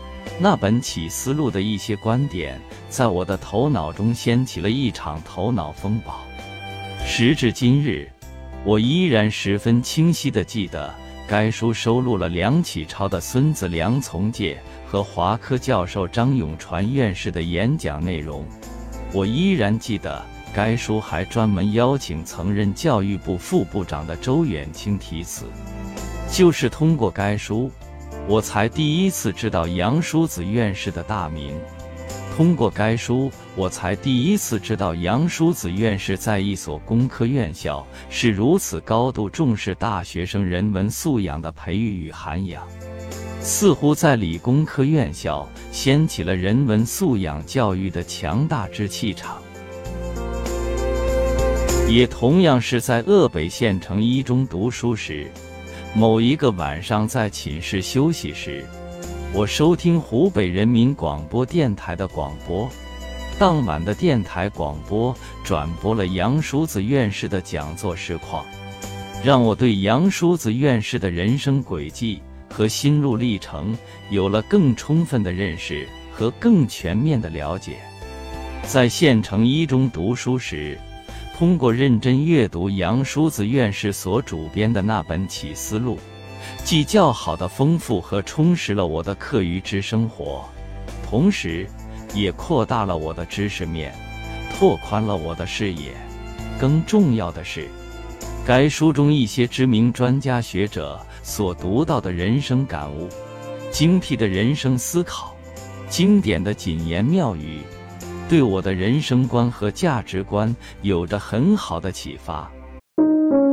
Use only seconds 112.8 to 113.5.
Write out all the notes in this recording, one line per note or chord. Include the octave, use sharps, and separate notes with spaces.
D#4
C#4